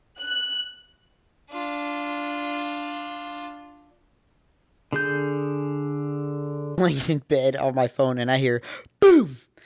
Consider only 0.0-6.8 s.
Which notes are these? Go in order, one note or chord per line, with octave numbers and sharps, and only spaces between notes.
F#6
D4 F4
D3 G#4 G6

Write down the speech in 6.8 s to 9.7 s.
laying in bed on my phone and I hear boom,